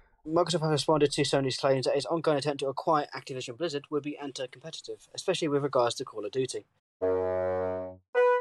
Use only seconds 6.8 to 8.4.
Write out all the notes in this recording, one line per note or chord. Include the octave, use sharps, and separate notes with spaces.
F#2
B4